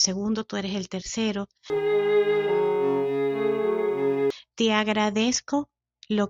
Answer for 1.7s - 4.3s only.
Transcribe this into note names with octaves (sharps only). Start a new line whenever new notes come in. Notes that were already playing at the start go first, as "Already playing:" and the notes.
Already playing: D#3 G#4
G#3
D#3
F#3 G#4
C#3
C#3
A3
F#3
C#3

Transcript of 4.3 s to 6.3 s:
Te agradezco lo